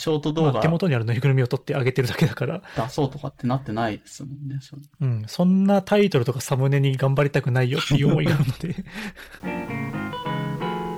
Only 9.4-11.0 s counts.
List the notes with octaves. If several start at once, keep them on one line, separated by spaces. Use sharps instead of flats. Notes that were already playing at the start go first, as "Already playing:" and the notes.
F#2 F3 A#3 D4
A2 C#3 A#3
G#2 D#3 C4 F4
B4
C#3 E3 G#3 D#4 B4
D#3 F3 A3 F#4 G#4 B4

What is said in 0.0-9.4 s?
ショート動画まあ手元にあるぬいぐるみを取ってあげてるだけだから、出そうとかってなってないですもんね。うん、そんなタイトルとかサムネに頑張りたくないよっていう思いがあるので、